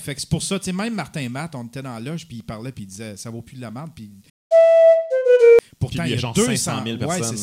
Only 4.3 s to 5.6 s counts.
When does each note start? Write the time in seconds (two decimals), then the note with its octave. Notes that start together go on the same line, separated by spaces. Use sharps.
4.51 E5
5.11 C5
5.25 B4
5.40 A#4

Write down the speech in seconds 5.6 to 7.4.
pourtant, Puis il y a il y a genre 200 500 000 Ouais, personnes, c'est